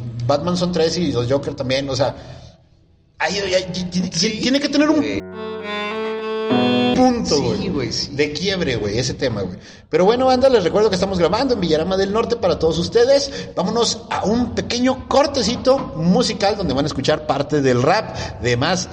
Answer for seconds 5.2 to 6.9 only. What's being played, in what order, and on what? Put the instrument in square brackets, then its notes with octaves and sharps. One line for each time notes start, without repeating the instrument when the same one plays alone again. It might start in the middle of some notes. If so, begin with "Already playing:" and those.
Already playing: [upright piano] F#2
[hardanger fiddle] A3
G#3
A3
A3
[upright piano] G#2 B2 [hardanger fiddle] B3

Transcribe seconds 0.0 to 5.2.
Batman son tres y los Joker también, o sea, ahí, ahí- ahí- tiene, Sí, tiene que tener un güey.